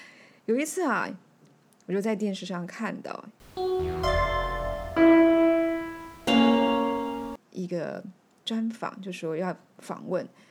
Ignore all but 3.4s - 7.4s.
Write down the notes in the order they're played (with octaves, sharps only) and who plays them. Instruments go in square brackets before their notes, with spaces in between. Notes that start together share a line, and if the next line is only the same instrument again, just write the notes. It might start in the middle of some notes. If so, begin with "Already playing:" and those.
[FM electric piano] F#4
[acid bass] E2
[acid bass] F1 [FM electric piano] D5 E5 F5 [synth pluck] C6 A6
[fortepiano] E4
[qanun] A#3 C#4 F5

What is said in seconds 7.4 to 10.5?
一个专访就说要访问